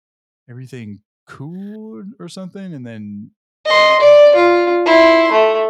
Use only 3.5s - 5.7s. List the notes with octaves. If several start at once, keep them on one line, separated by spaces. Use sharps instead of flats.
D#5 C6
D5
F4
E4 C6
A3